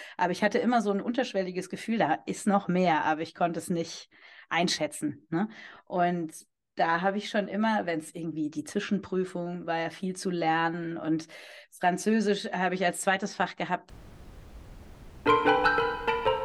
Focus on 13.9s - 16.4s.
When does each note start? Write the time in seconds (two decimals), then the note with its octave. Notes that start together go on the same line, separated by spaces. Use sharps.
15.26 D4 A4 A#4 B5 C6 D7
15.45 D4 A4 B4 G5 G#5 B5
15.64 G#5 A5 E6 F#6 G6 A#6
15.78 A#4 B5 F6
16.08 A#4 A5 B5 A#6 D7
16.25 A4 C5 A#5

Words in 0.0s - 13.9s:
aber ich hatte immer so ein unterschwelliges Gefühl, da ist noch mehr, aber ich konnte es nicht einschätzen. Ne? Und da habe ich schon immer, wenn es irgendwie die Zwischenprüfung war ja viel zu lernen und Französisch habe ich als zweites Fach gehabt.